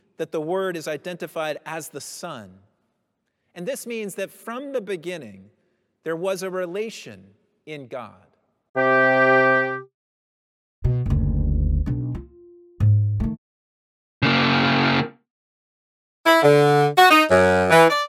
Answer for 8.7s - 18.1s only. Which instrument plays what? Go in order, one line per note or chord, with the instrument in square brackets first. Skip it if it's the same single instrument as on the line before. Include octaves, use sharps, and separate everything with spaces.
[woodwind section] C3 G4
[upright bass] B2
F#1 D2
B1 D4
F4
G#2
D#3 A3
[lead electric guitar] C#3 A#3
[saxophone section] E4
D3
F#4
D#4
F#2
E3
D5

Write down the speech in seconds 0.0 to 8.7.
that the Word is identified as the Son. And this means that from the beginning, there was a relation in God